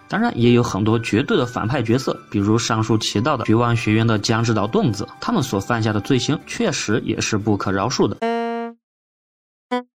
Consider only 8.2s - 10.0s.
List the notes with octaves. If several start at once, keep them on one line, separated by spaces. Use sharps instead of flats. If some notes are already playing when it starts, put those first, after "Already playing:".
A#3
B3